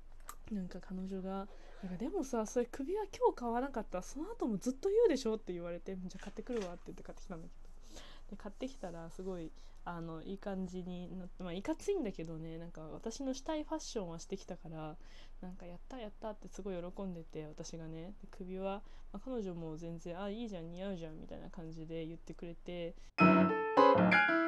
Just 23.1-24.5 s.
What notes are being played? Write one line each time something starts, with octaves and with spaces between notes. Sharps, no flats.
G1 F#2 E4 E6 D#7
A4
C#4 G#4 B4 C5 B5 C6
D1 B1
G#5 F6 F#6 G#6 C7 D7
E4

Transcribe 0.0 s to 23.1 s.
なんか彼女がなんかでもさそれ首は今日買わなかったらその後もずっと言うでしょって言われてじゃあ買ってくるわって言って買ってきたんだけど。で買ってきたらすごいあのいい感じになってまあいかついんだけどねなんか私のしたいファッションはしてきたからなんかやったやったってすごい喜んでて私がね。首は、まあ、彼女も全然あいいじゃん似合うじゃんみたいな感じで言ってくれて